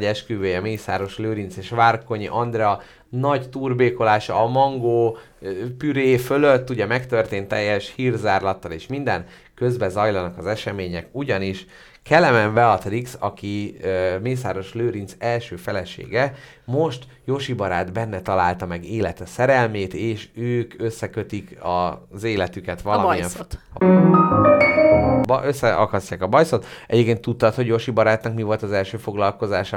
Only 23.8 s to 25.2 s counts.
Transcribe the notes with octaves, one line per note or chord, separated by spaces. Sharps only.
F#3
E3
D#6
G#1
D5
C#7
D#4
E1
C4